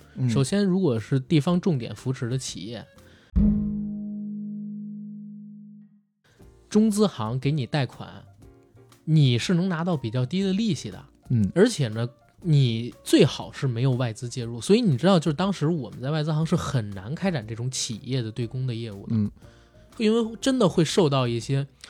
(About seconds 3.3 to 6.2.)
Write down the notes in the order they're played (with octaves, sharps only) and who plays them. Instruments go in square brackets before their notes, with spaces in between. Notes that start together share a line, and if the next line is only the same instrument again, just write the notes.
[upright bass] D#3 G#3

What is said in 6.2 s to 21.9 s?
中资行给你贷款，你是能拿到比较低的利息的，嗯而且呢，你最好是没有外资介入。所以你知道，就是当时我们在外资行是很难开展这种企业的对公的业务的，嗯因为真的会受到一些